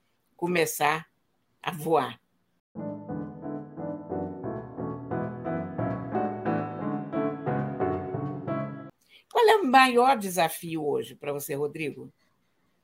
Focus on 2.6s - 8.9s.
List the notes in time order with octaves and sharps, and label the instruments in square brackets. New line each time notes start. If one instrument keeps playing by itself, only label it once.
[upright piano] A2 E3 G#3 D4
E2 D3 G#3 B3
D3 G#3 B3 E4
G#2 E3 B3 D4
F#2 E3 B3 D4 F#4
C#2 B2 A3 E4
E2 B2 A3 C#4
E2 B2 G#3 B3 E4
F#2 E3 B3 E4
C#2 B2 F#3 C#4 E4
A2 G#3 D4 F#4
A2 E3 B3 D4 F#4
D3 G#3 C#4
D3 A3 C#4 E4
C#2 C#3 G#3 B3 F#4
F#2 D3 F#3 C#4 F#4
D2 C#3 F#3
C#3 G#3 C#4 E4